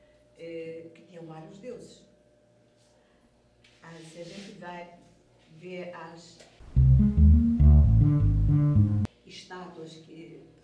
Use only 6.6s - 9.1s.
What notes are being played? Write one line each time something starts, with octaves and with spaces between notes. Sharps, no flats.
C2
G#3
D#2
A#3
D2
A1
D3
G#1
D3
G#2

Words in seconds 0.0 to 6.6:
eh, que tinham vários deuses. Ah, se a gente vai ver as